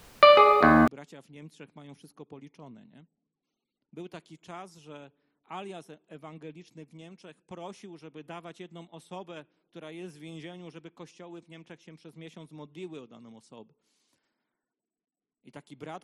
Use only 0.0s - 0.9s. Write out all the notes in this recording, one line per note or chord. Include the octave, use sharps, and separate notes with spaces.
D5
G#4
D#2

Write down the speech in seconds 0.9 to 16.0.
bracia w Niemczech mają wszystko policzone, nie? Był taki czas, że alias ewangeliczny w Niemczech prosił, żeby dawać jedną osobę, która jest w więzieniu, żeby kościoły w Niemczech się przez miesiąc modliły o daną osobę. I taki brat,